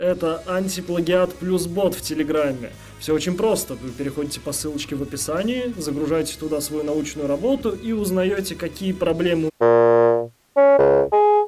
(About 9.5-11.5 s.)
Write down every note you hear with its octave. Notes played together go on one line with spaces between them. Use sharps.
A#2
C#4
C#2
G#4